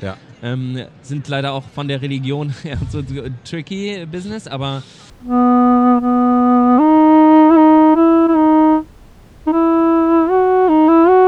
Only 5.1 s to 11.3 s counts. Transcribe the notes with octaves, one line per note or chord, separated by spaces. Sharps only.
B3
B3
D#4
E4
D#4
E4
E4
D#4
D#4
E4
F#4
D#4
E4
F#4